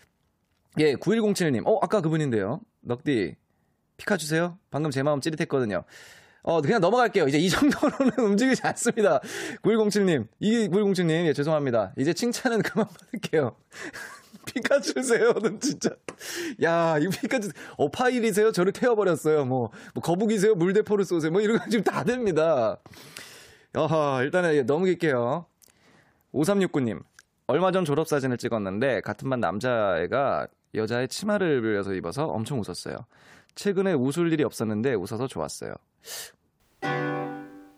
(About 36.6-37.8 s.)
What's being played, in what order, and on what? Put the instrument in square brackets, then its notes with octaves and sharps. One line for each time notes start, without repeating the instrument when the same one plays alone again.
[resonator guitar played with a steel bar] D3 F#3 B3 D4 G4